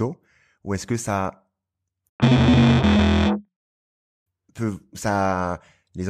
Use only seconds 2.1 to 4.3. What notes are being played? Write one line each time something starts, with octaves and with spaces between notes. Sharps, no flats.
C3 A#3
B3
E2 A#3
B3
C3 A#3
E2
E2 G#3
E2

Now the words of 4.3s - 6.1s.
ça, les